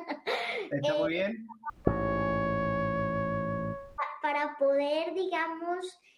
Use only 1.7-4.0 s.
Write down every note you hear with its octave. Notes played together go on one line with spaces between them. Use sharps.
A1 G#2 C#5